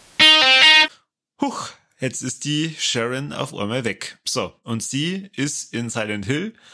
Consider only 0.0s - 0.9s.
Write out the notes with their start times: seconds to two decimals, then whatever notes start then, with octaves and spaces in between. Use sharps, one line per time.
0.21 D#4
0.42 C4
0.61 D#4